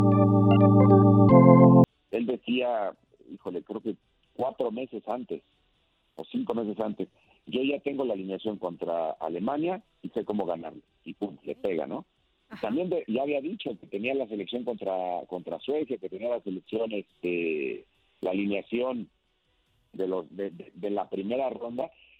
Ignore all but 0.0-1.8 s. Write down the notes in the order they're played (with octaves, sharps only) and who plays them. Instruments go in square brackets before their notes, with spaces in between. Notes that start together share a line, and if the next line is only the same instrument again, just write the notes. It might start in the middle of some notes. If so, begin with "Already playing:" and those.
Already playing: [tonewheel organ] A2 G3 D4
D5
F5
D5
C5
G4
C3 F3 A3 C4 C5